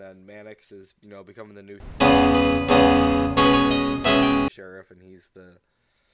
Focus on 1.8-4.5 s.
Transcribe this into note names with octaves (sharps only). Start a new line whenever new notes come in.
E2 C#3 G#3 B3 B4
B4
E2 C#3 G#3 B3
B2 G#3 C#4 C#5
B4
C#5
D#5
B2 G#3 C#4 E5
G5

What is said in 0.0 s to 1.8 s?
then Mannix is you know becoming the new